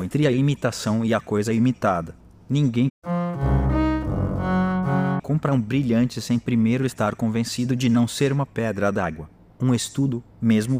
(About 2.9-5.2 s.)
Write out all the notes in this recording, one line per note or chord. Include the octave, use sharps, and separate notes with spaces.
F3
C2 C#3
D#4
F#1 G2
F#3
C#3 F#3